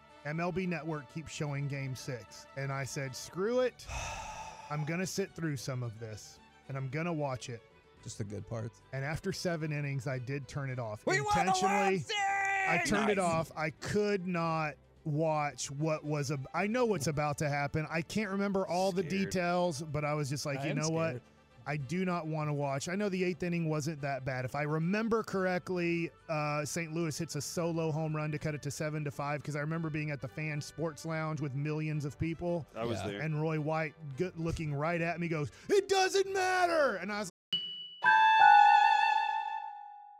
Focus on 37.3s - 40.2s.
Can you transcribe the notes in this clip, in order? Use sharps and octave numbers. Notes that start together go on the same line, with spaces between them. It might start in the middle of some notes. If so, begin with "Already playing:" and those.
F#7
A5 B5 G6 G#6
G5 G#5 F#6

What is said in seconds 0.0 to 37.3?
MLB Network keeps showing game six. And I said, screw it. I'm going to sit through some of this and I'm going to watch it. just the good parts And after seven innings, I did turn it off. we Intentionally, I turned it off. I could not watch what was. A, I know what's about to happen. I can't remember all the details, but I was just like, I you know what? Scared. I do not want to watch. I know the eighth inning wasn't that bad. If I remember correctly, uh, St. Louis hits a solo home run to cut it to seven to five. Because I remember being at the fan sports lounge with millions of people, I was Yeah. there. and Roy White good looking right at me goes, "It doesn't matter." And I was